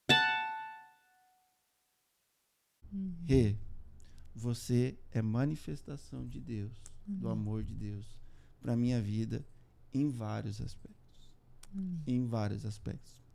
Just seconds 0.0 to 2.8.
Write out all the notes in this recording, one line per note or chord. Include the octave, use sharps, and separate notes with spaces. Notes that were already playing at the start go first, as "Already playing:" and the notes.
F#5 A5